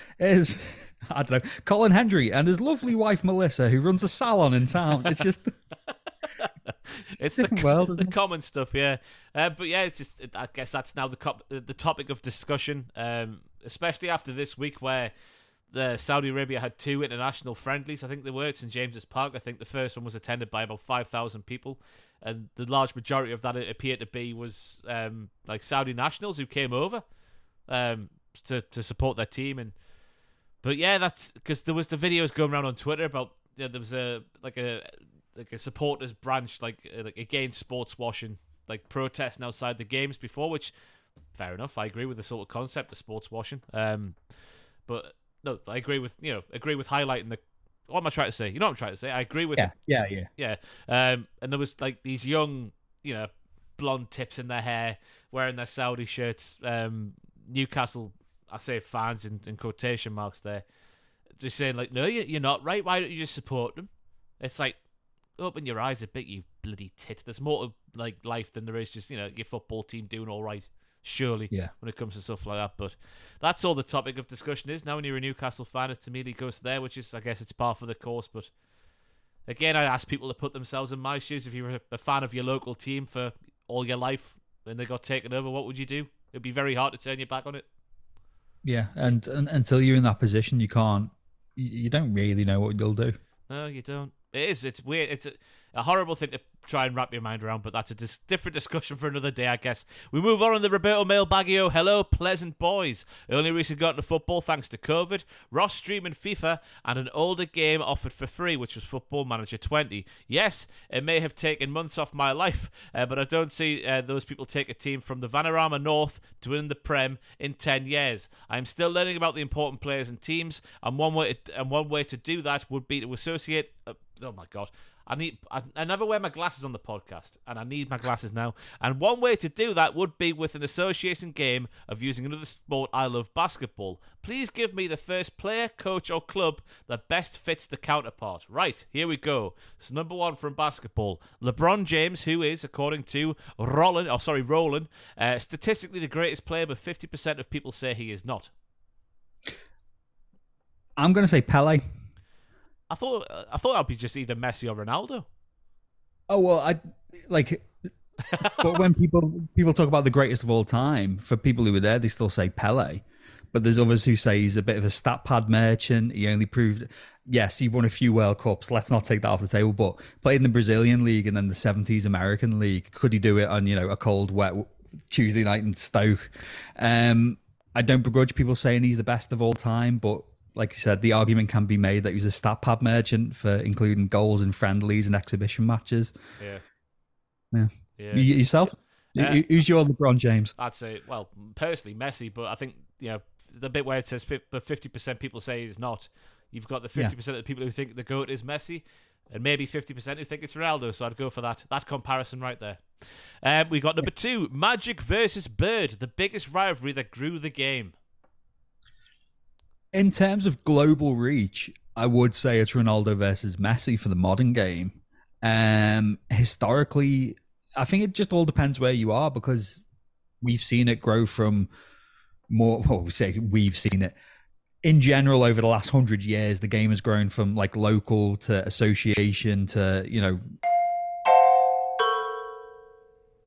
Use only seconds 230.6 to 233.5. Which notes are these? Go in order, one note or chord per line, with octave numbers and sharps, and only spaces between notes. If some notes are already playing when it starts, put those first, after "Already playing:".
F5
C5 D#5 F5 F#5 A5 C6
A4 A#4 B5 C#6 G6